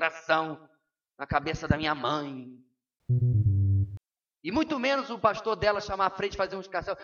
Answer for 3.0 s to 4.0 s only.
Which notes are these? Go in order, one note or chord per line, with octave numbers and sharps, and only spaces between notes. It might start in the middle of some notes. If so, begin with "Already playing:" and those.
B2
B2
G#2
G2